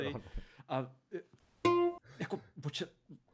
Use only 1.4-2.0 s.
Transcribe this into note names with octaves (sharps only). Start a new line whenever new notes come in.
F4